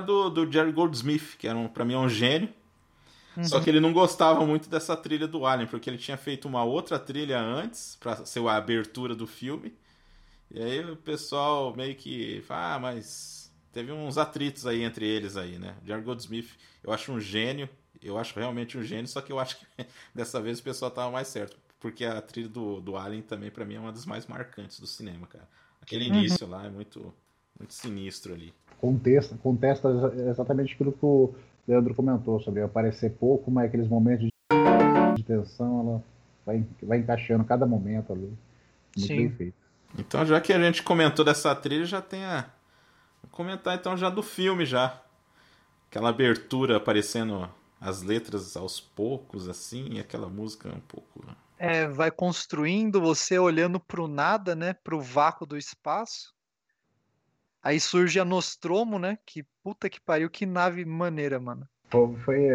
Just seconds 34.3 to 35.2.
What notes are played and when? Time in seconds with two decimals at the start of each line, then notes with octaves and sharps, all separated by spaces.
34.51 D3 A#4
34.65 F#3 A3 D4 F4
34.80 D3 A4
34.95 F#3 A3 D4 F4